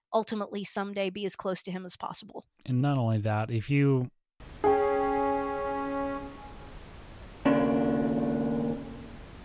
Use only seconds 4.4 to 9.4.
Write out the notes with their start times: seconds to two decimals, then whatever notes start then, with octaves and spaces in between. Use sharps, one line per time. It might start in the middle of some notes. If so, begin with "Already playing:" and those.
4.64 C#4 G#4 G5
7.45 D#2 C#3 D4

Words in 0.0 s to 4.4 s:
ultimately someday be as close to him as possible. And not only that if you